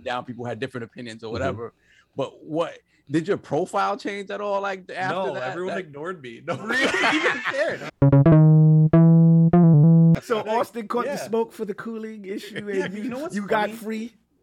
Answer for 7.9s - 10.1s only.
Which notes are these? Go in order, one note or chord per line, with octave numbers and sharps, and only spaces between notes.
C#3
C#3
E3
D#3
E3
F3
E3
D3
E3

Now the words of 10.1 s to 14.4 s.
So Like, Austin caught the smoke for the cooling issue, and Yeah, you, you know what's you got free.